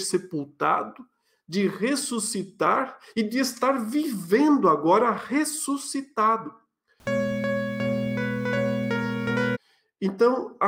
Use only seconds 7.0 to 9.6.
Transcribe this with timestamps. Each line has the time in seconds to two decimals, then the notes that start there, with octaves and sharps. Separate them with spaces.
7.07 B2 G#3 B3 C#5
7.44 C#5
7.80 B2 G#3 B3 C#5
8.17 B4
8.45 B4
8.53 B2 G#3 B3 C#5
8.91 A#4
9.27 B2 G#3 B3 A#4
9.37 B4